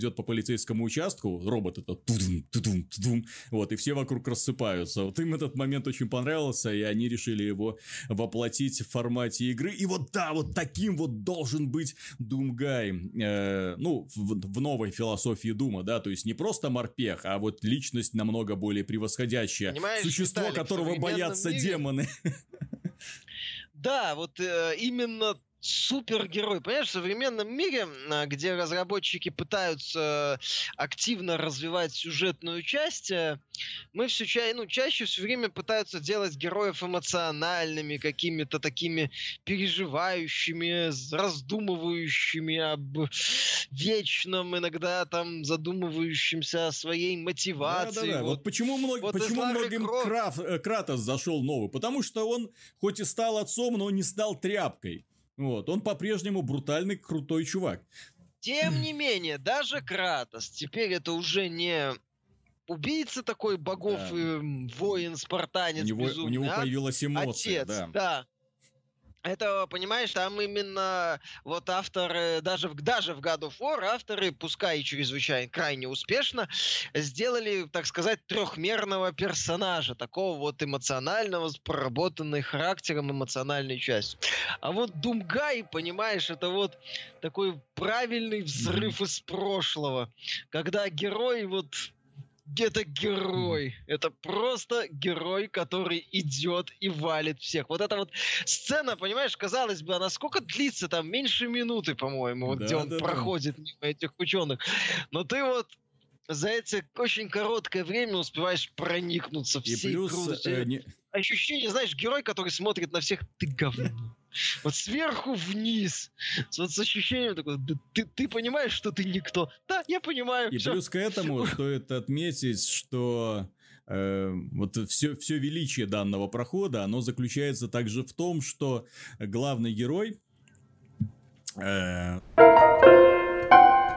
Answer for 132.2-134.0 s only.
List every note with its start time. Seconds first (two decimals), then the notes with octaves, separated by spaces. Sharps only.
132.38 E4 A#4 F5
132.56 D#5 A#5
132.83 F4 C5
133.51 F#5 G5 C6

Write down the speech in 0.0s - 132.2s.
идет по полицейскому участку, робот этот, тудум, тудум, тудум, вот, и все вокруг рассыпаются. Вот им этот момент очень понравился, и они решили его воплотить в формате игры. И вот да, вот таким вот должен быть Думгай. Э, ну, в, в новой философии Дума, да, то есть не просто морпех, а вот личность намного более превосходящая. Понимаешь, Существо, Виталик, которого боятся мире- демоны. Да, вот э, именно супергерой. Понимаешь, в современном мире, а, где разработчики пытаются э, активно развивать сюжетную часть, э, мы все ча- ну, чаще все время пытаются делать героев эмоциональными, какими-то такими переживающими, раздумывающими об вечном, иногда там задумывающимся о своей мотивации. Да-да-да. Вот, Вот почему, мног- вот почему многим Крофт- Краф- э, Кратос зашел новый? Потому что он хоть и стал отцом, но не стал тряпкой. Вот, он по-прежнему брутальный, крутой чувак. Тем не менее, даже Кратос теперь это уже не убийца такой богов Да. и воин, спартанец у него, у безумный, него а появилась эмоция, отец, да. да. Это, понимаешь, там именно вот авторы, даже в, даже в God of War авторы, пускай и чрезвычайно крайне успешно, сделали, так сказать, трехмерного персонажа, такого вот эмоционального, с проработанной характером, эмоциональной частью. А вот Думгай, понимаешь, это вот такой правильный взрыв из прошлого, когда герой вот это герой. Это просто герой, который идет и валит всех. Вот эта вот сцена, понимаешь, казалось бы, она сколько длится там? Меньше минуты, по-моему, вот Да, где он да, да. проходит мимо этих ученых. Но ты вот за это очень короткое время успеваешь проникнуться И всей плюс... крутостью. э, не- Ощущение, знаешь, герой, который смотрит на всех, ты говно. Вот сверху вниз. Вот с ощущением такой, «Да ты, ты понимаешь, что ты никто. Да, я понимаю. И всё. плюс к этому стоит отметить, что э, вот все, все величие данного прохода, оно заключается также в том, что главный герой, э,